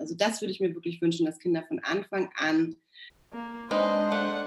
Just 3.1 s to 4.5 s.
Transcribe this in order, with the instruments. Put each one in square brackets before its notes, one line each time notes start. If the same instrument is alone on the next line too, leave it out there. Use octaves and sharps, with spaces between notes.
[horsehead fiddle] A#3
[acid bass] G#3 [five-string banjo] C4 D#4 B4 [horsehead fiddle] D4 C5 [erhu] D#5
[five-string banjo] A3 A#3 [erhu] F#5